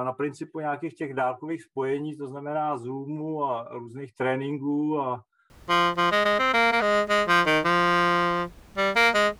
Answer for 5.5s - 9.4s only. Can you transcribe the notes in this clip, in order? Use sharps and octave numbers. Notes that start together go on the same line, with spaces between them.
F3
F3
G#3
G#3
C4
A#3
A#3
G#3
G#3
F3
D#3
F3
G3
A#3
G#3